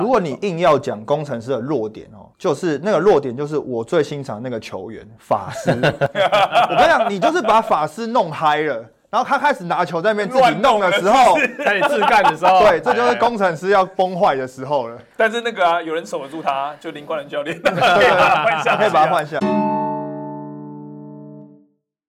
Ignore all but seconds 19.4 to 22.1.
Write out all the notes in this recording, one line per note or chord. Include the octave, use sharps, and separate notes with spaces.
D3 G#3 F#4 G#5 A5